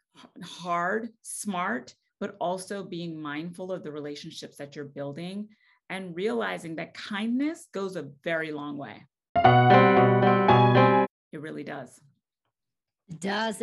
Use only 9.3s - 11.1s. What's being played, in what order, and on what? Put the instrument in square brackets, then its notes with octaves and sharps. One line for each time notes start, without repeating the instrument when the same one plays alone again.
[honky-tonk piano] F5
[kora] B2 [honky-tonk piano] F#5
[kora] G3 C4
B2
G3 C4
[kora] B2 [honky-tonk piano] G#5
[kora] G3 C4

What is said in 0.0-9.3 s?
hard smart but also being mindful of the relationships that you're building and realizing that kindness goes a very long way.